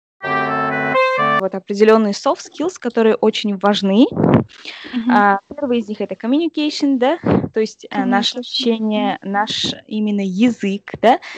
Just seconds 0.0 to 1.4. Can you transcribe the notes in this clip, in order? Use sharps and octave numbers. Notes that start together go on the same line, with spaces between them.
F#2 D3 A3 C4 G4
A4
B4
C5
D3 A3 C4 D5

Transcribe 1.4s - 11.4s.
вот определенные soft skills, которые очень важны. Mm-hmm. А, первый из них это communication, да, то есть mm-hmm. наше общение, наш именно язык, да.